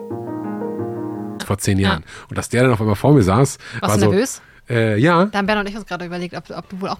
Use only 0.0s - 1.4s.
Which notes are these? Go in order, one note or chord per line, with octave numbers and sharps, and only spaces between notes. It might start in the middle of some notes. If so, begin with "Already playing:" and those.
Already playing: G#3 A#4
A#2
D#4
G#3
A#4
A#2
D#4
G#3